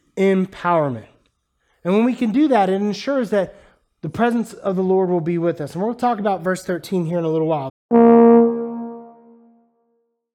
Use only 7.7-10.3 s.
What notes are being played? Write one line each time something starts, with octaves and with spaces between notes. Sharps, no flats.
A#3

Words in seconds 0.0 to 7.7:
empowerment. And when we can do that, it ensures that the presence of the Lord will be with us. And we'll talk about verse 13 here in a little while.